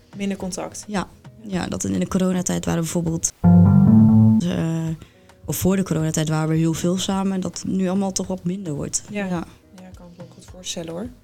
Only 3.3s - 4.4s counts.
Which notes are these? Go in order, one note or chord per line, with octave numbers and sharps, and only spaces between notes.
G2 F3
D3 G3
A2 A3
A2